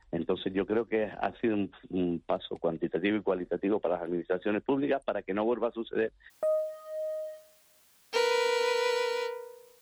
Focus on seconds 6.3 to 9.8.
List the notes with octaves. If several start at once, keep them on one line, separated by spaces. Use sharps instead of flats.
D#5
A#4 B4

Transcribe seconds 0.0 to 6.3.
Entonces yo creo que ha sido un, un, paso cuantitativo y cualitativo para las administraciones públicas para que no vuelva a suceder